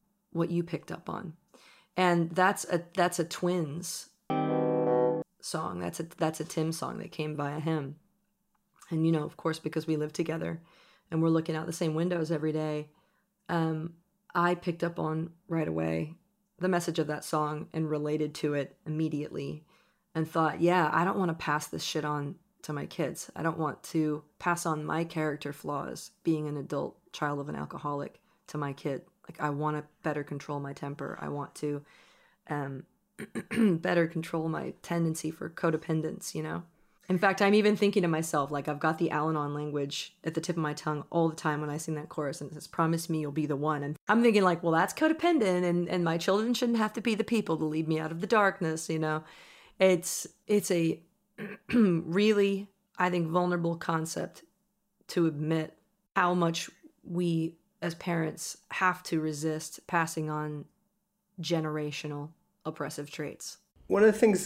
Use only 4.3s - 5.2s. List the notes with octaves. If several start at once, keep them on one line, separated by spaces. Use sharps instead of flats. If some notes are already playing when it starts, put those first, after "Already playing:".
Already playing: D#3 G3 C4
B2
B2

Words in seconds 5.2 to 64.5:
song. That's a that's a tim song that came via him. And you know of course because we live together and we're looking out the same windows every day um, i picked up on right away the message of that song and related to it immediately and thought yeah i don't want to pass this shit on to my kids. I don't want to pass on my character flaws being an adult child of an alcoholic to my kid. Like i want to better control my temper. I want to um, better control my tendency for codependence, you know? In fact, I'm even thinking to myself, like, I've got the Al Anon language at the tip of my tongue all the time when I sing that chorus, and it says, Promise me you'll be the one. And I'm thinking, like, well, that's codependent, and, and my children shouldn't have to be the people to lead me out of the darkness, you know? It's, it's a really, I think, vulnerable concept to admit how much we as parents have to resist passing on generational oppressive traits. One of the things